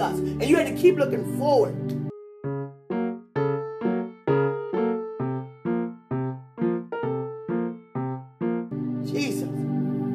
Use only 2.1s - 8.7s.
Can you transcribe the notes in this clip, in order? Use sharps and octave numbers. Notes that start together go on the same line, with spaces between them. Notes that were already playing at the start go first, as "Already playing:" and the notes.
Already playing: G#4
C#3
F#3 A#3
C#3 A4
F#3 A#3
C#3 G#4 A#4
F#3 A#3 A4
C3
F3 A#3
C3
F3 A#3
A#4
C3 A4
F3 A#3
C3
F3 A#3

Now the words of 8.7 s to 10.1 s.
Jesus.